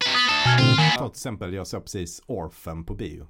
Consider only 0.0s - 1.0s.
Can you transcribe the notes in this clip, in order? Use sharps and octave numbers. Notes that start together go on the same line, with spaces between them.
C3 B4
B3 D#6
D2 A4
B2 G#5 F6 G#6
A2 D3 C4 F4
A#2 D#3 B3 G#5